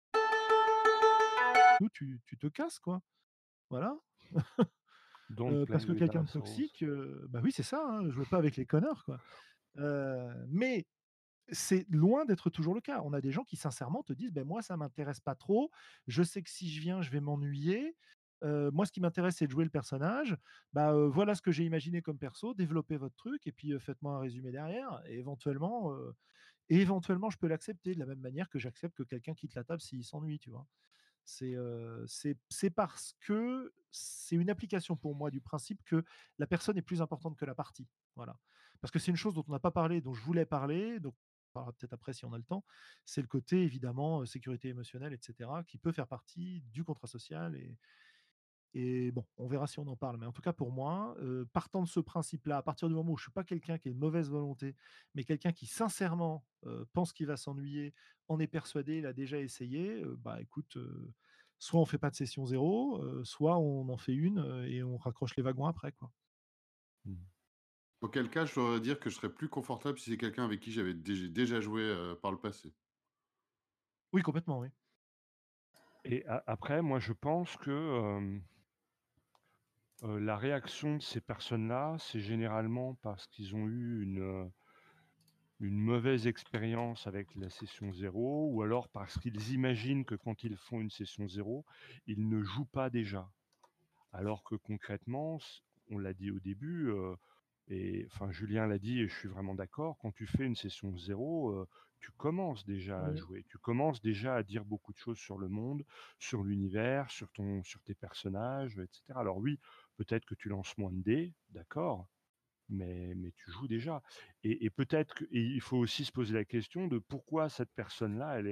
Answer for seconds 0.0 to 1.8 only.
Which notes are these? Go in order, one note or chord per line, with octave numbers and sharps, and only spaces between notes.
A4 A5
A4
A4
A4
A4
A4
A4
B3
A4 F#5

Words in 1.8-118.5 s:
nous, tu, te casses, quoi. Voilà. parce que quelqu'un de toxique, bah oui, c'est ça, hein, je veux pas avec les connards, quoi. mais c'est loin d'être toujours le cas. On a des gens qui sincèrement te disent ben moi ça m'intéresse pas trop. Je sais que si je viens je vais m'ennuyer. Euh, moi, ce qui m'intéresse, c'est de jouer le personnage. Bah, euh, voilà ce que j'ai imaginé comme perso. Développez votre truc et puis euh, faites-moi un résumé derrière. Éventuellement, éventuellement, je peux l'accepter de la même manière que j'accepte que quelqu'un quitte la table s'il s'ennuie, tu vois. C'est c'est parce que c'est une application pour moi du principe que la personne est plus importante que la partie. Voilà. Parce que c'est une chose dont on n'a pas parlé, dont je voulais parler. Donc peut-être après si on a le temps, c'est le côté évidemment sécurité émotionnelle, etc., qui peut faire partie du contrat social. Et, bon, on verra si on en parle. Mais en tout cas, pour moi, partant de ce principe-là, à partir du moment où je ne suis pas quelqu'un qui a une mauvaise volonté, mais quelqu'un qui sincèrement pense qu'il va s'ennuyer, en est persuadé, il a déjà essayé, bah écoute, soit on fait pas de session zéro, soit on en fait une et on raccroche les wagons après. quoi. Mmh. Auquel cas, je dois dire que je serais plus confortable si c'est quelqu'un avec qui j'avais déjà joué euh, par le passé. Oui, complètement, oui. Et après, moi, je pense que euh, euh, la réaction de ces personnes-là, c'est généralement parce qu'ils ont eu une, une mauvaise expérience avec la session zéro, ou alors parce qu'ils imaginent que quand ils font une session zéro, ils ne jouent pas déjà. Alors que concrètement, on l'a dit au début, et enfin, Julien l'a dit et je suis vraiment d'accord, quand tu fais une session zéro, euh, tu commences déjà à jouer, tu commences déjà à dire beaucoup de choses sur le monde, sur l'univers, sur ton sur tes personnages, etc. Alors oui, peut-être que tu lances moins de dés, d'accord, mais mais tu joues déjà et peut-être qu'il faut aussi se poser la question de pourquoi cette personne-là, elle est